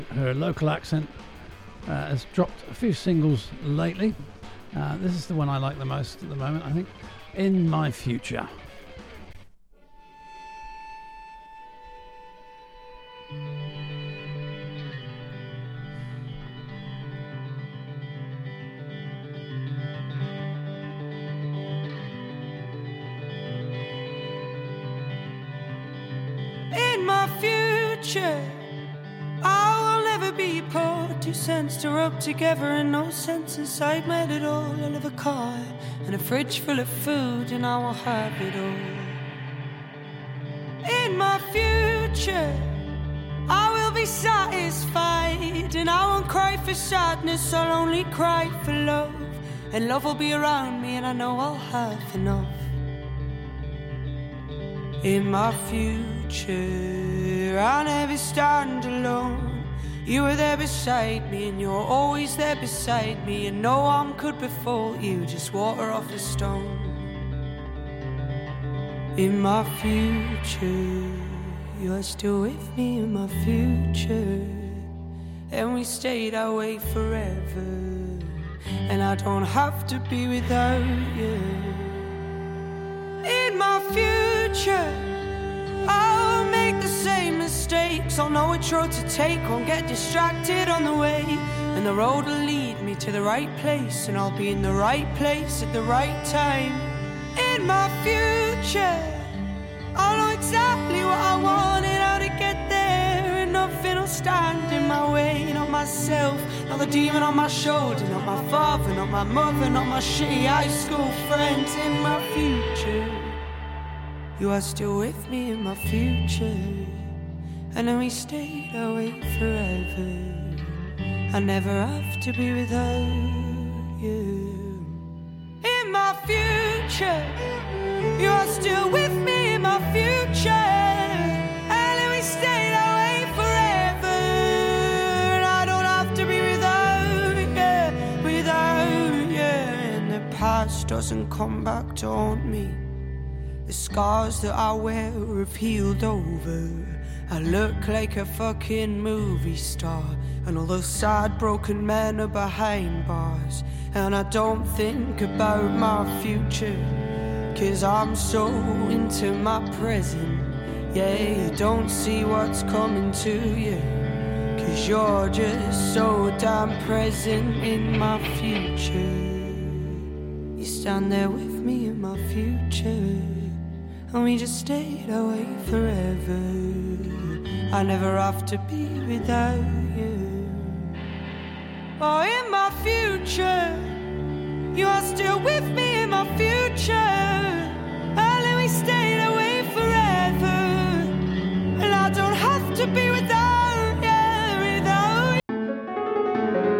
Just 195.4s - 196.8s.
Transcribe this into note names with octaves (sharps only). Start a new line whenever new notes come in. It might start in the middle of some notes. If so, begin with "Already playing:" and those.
A3
C#4
F#4
G#4
A4
G#4
F#4
A3
G#3
F#3
G#3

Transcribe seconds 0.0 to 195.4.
her local accent, uh, has dropped a few singles lately. Uh, this is the one I like the most at the moment, I think. In My Future. To rub together and no sense inside made it all. I live a car and a fridge full of food, and I will have it all. In my future, I will be satisfied, and I won't cry for sadness, I'll only cry for love. And love will be around me, and I know I'll have enough. In my future, I'll never stand alone. You were there beside me, and you're always there beside me, and no harm could befall you, just water off a stone. In my future, you are still with me in my future, and we stayed our way forever, and I don't have to be without you. In my future, make the same mistakes. I'll know which road to take, won't get distracted on the way. And the road will lead me to the right place, and I'll be in the right place at the right time. In my future, I'll know exactly what I want and how to get there. And nothing will stand in my way, not myself, not the demon on my shoulder, not my father, not my mother, not my shitty high school friends. In my future. You are still with me in my future. And then we stayed away forever. I never have to be without you. In my future, you are still with me in my future. And we stayed away forever. And I don't have to be without you, without you. And the past doesn't come back to haunt me. The scars that I wear have healed over. I look like a fucking movie star. And all those sad, broken men are behind bars. And I don't think about my future. Cause I'm so into my present. Yeah, you don't see what's coming to you. Cause you're just so damn present in my future. You stand there with me in my future and we just stayed away forever. I never have to be without you. Oh, in my future, you are still with me in my future. Oh, and we stayed away forever, and I don't have to be without you, without